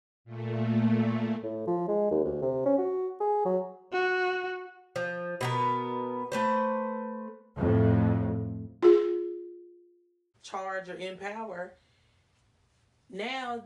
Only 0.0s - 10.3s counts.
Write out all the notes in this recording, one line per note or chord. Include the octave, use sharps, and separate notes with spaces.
A#2 A3
A2
F3
G#3
D#2
D2
C3
C#4
F#4
G#4
F#3
F#4
F3
B2 B3 A#4
A3 B4 C5
F2 A2
F4 G#4